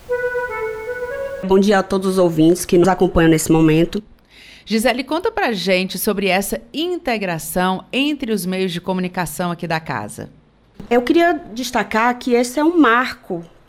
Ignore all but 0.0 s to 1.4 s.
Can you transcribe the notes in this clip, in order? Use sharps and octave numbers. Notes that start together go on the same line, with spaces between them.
B4
B4
B4
A4
B4
B4
C#5
C#5